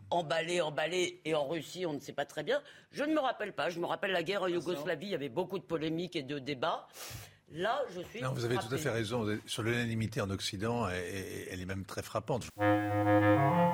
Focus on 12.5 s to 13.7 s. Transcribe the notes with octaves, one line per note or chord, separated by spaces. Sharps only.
G#2
G#2
G#2
G#2
C#3
F3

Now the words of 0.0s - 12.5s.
emballé, emballé, et en Russie, on ne sait pas très bien. Je ne me rappelle pas. Je me rappelle la guerre en Yougoslavie, il y avait beaucoup de polémiques et de débats. Là, je suis. Non, vous avez frappé. tout à fait raison. Sur l'unanimité en Occident, elle est même très frappante.